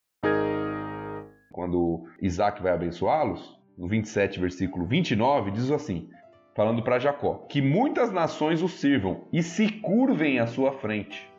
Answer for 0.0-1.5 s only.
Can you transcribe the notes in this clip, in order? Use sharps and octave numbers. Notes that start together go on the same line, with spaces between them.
G#1 D#4 G#4 A#4 G#6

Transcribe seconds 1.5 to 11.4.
Quando Isaac vai abençoá-los, no 27, versículo 29, diz assim, falando para Jacó, que muitas nações o sirvam e se curvem à sua frente.